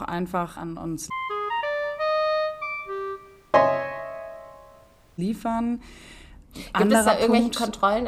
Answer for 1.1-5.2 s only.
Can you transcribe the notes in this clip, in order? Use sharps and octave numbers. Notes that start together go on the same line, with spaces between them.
C6
G#4
A#5
D5
D#5
D6
G4
C#5 D#5 E5 G#5 C6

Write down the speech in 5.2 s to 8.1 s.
liefern. Gibt Anderer es da irgendwelche Punkt, Kontrollen?